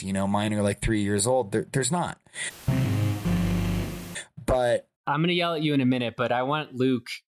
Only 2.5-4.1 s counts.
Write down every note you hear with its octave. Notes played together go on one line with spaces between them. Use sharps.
C3 F#3 A3 C4
G#2
G1 F3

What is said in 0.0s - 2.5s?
you know, mine are like three years old. There, there's not.